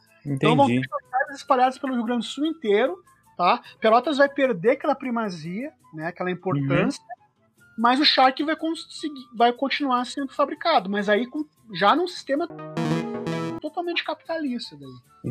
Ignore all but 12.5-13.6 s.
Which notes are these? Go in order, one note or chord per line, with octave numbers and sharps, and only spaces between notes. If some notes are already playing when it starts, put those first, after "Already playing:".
Already playing: D#3 F#4
D#4
E3 A#3
D#3
E3
G#4
B2
E3
E4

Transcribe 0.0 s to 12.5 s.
Entendi. Então vão ter espalhadas pelo Rio Grande do Sul inteiro, tá? Pelotas vai perder aquela primazia, né, aquela importância, uhum. mas o Shark vai, conseguir, vai continuar sendo fabricado, mas aí com, já num sistema